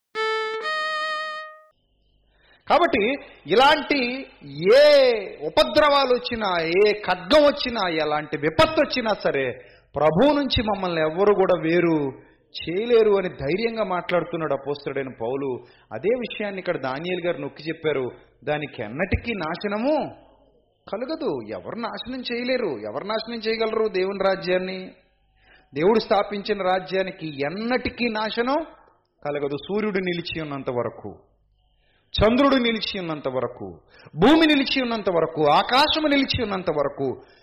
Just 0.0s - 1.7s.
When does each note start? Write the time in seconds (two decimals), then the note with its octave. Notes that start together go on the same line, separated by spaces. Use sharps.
0.15 A4
0.63 D#5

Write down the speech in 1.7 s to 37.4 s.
కాబట్టి ఇలాంటి ఏ ఉపద్రవాలు వచ్చినా ఏ ఖడ్గం వచ్చినా ఎలాంటి విపత్తు వచ్చినా సరే ప్రభు నుంచి మమ్మల్ని ఎవ్వరు కూడా వేరు చేయలేరు అని ధైర్యంగా మాట్లాడుతున్నాడు అపోస్తుడైన పౌలు. అదే విషయాన్ని ఇక్కడ దానియల్ గారు నొక్కి చెప్పారు. దానికి ఎన్నటికీ నాశనము కలగదు. ఎవరు నాశనం చేయలేరు. ఎవరు నాశనం చేయగలరు దేవుని రాజ్యాన్ని? దేవుడు స్థాపించిన రాజ్యానికి ఎన్నటికీ నాశనం కలగదు. సూర్యుడు నిలిచి ఉన్నంత వరకు చంద్రుడు నిలిచి ఉన్నంత వరకు భూమి నిలిచి ఉన్నంత వరకు ఆకాశము నిలిచి ఉన్నంత వరకు